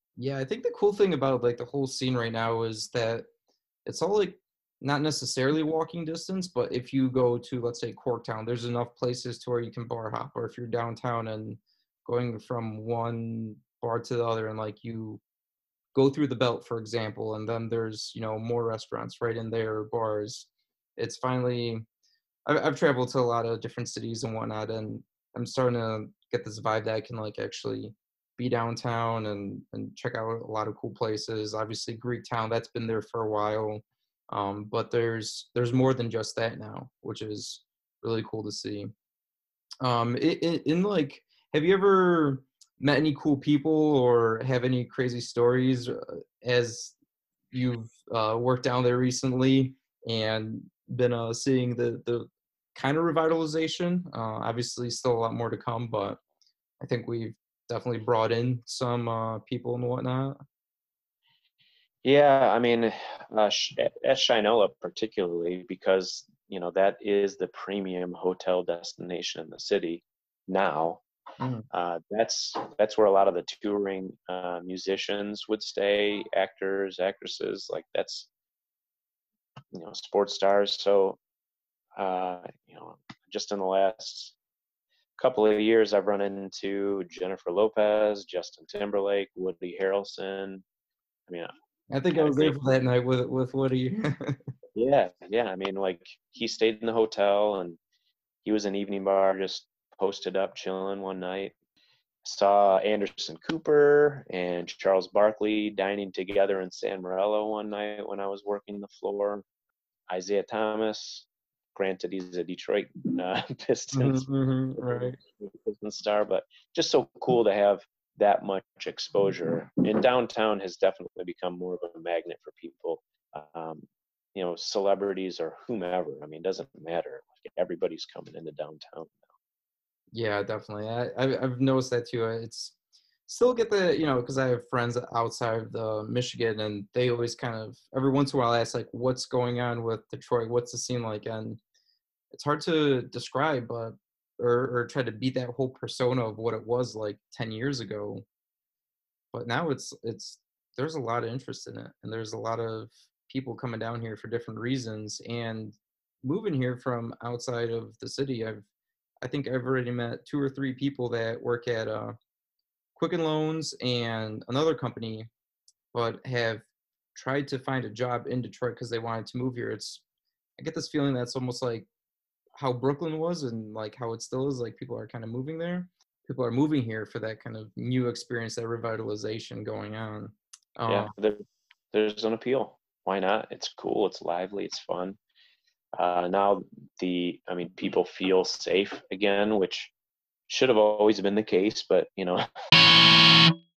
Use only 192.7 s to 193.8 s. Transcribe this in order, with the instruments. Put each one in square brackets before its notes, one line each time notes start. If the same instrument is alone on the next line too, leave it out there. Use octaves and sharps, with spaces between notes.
[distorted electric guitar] E3 C#5